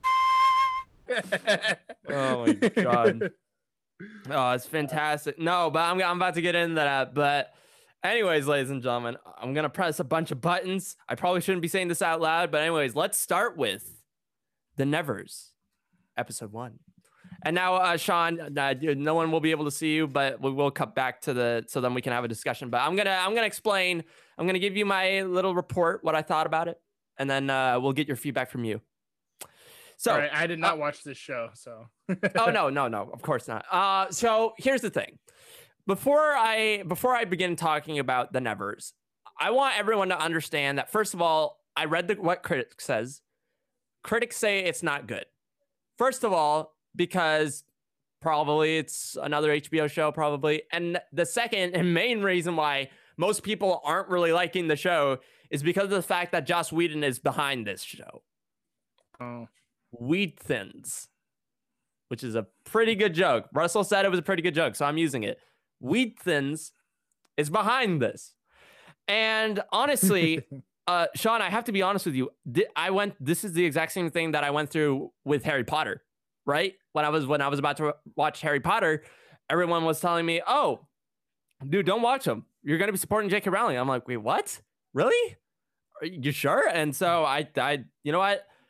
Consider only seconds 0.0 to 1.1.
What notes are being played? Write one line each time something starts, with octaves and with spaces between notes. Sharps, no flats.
C6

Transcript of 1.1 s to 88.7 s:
oh my god. Oh, it's fantastic. No, but I'm, I'm about to get into that. But, anyways, ladies and gentlemen, I'm going to press a bunch of buttons. I probably shouldn't be saying this out loud. But, anyways, let's start with The Nevers, episode one. And now, uh, Sean, uh, no one will be able to see you, but we will cut back to the so then we can have a discussion. But I'm gonna I'm gonna explain. I'm gonna give you my little report, what I thought about it, and then uh, we'll get your feedback from you. So, right, I did not watch this show, so. oh no, no, no, of course not. Uh, so here's the thing. Before I before I begin talking about the Nevers, I want everyone to understand that first of all, I read the, what critics says. Critics say it's not good. First of all, because probably it's another HBO show, probably, and the second and main reason why most people aren't really liking the show is because of the fact that Joss Whedon is behind this show. Oh. Weed thins, which is a pretty good joke. Russell said it was a pretty good joke, so I'm using it. Weed thins is behind this. And honestly, uh, Sean, I have to be honest with you. I went. This is the exact same thing that I went through with Harry Potter, right? When I was when I was about to watch Harry Potter, everyone was telling me, "Oh, dude, don't watch them. You're going to be supporting J.K. Rowling." I'm like, "Wait, what? Really? Are you sure?" And so I, I, you know what?